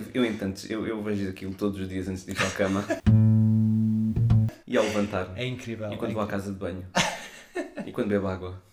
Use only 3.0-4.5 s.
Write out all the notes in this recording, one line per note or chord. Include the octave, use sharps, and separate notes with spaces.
A2
A#2
A2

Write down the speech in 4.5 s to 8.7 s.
e ao levantar. É incrível. E quando é vou à casa de banho. E quando bebo água.